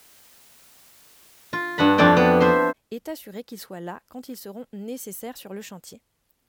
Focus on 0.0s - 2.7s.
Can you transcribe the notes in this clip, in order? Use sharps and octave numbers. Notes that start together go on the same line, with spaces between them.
F4
G2 D4 F#5 B5
F2 D4 E4 D5 G5
B3
C5 E5 C6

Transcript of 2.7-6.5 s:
et t'assurer qu'ils soient là quand ils seront nécessaires sur le chantier.